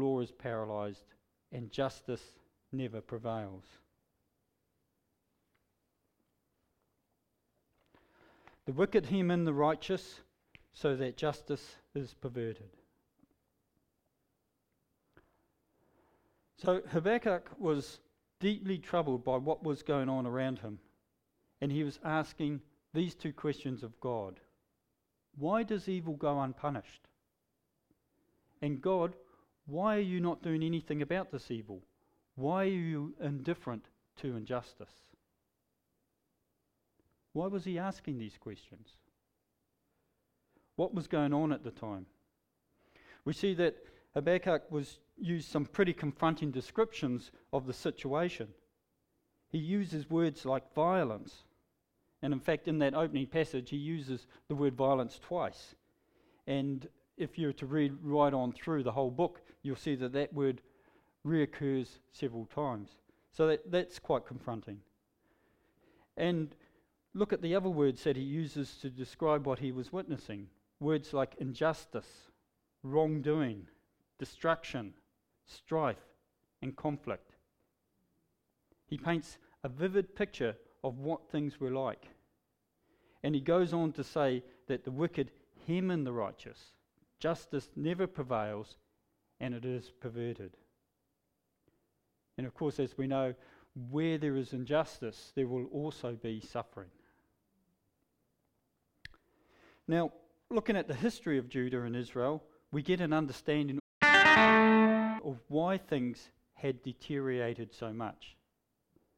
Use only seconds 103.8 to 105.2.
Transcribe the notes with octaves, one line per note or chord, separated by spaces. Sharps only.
D4
G4
D#4
A3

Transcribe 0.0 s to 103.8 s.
law is paralyzed and justice never prevails. The wicked hem in the righteous so that justice is perverted. So Habakkuk was deeply troubled by what was going on around him, and he was asking these two questions of God Why does evil go unpunished? And God, why are you not doing anything about this evil? Why are you indifferent to injustice? Why was he asking these questions? What was going on at the time? We see that Habakkuk was used some pretty confronting descriptions of the situation. He uses words like violence. And in fact, in that opening passage, he uses the word violence twice. And if you were to read right on through the whole book, you'll see that that word reoccurs several times. So that, that's quite confronting. And look at the other words that he uses to describe what he was witnessing words like injustice, wrongdoing, destruction, strife, and conflict. He paints a vivid picture of what things were like. And he goes on to say that the wicked hem in the righteous Justice never prevails and it is perverted. And of course, as we know, where there is injustice, there will also be suffering. Now, looking at the history of Judah and Israel, we get an understanding